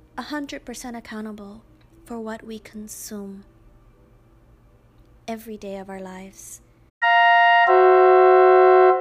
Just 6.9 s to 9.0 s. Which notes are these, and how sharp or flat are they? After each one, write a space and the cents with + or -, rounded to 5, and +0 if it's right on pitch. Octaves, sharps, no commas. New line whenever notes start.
F5 +0 A#5 +0
F#4 +0 C5 +0 E5 +20